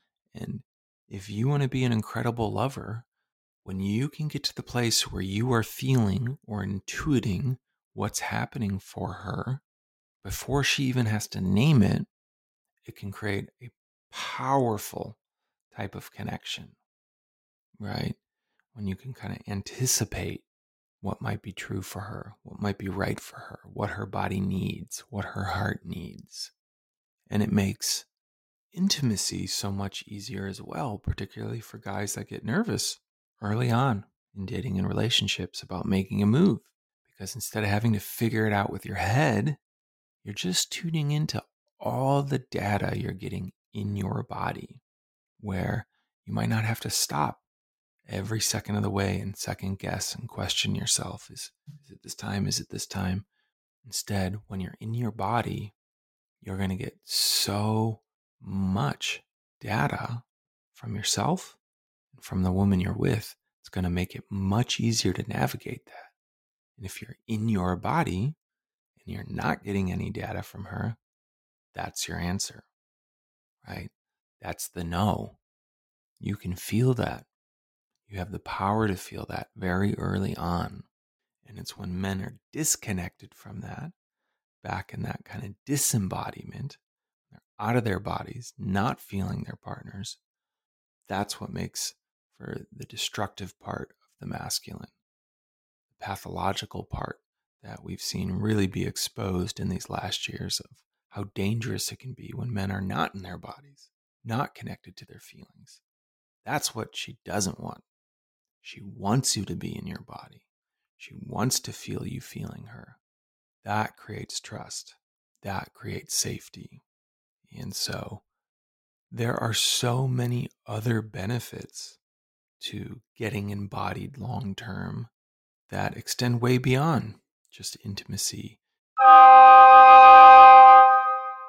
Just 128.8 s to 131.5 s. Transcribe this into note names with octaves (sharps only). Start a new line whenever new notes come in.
C5 G5 D#6